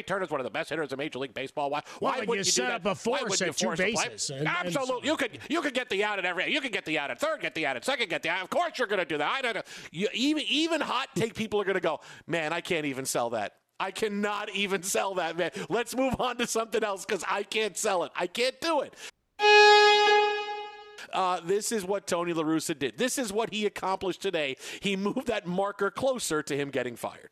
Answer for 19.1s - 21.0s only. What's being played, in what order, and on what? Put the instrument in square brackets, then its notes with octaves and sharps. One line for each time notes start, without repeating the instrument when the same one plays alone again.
[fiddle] G#4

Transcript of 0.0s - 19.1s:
Turner's one of the best hitters in Major League Baseball. Why? Why would you, set up a force at two bases? And, Absolutely, you could you could get the out at every. You could get the out at third, get the out at second, get the out. Of course, you're going to do that. I don't know. You, even even hot take people are going to go. Man, I can't even sell that. I cannot even sell that, man. Let's move on to something else because I can't sell it. I can't do it.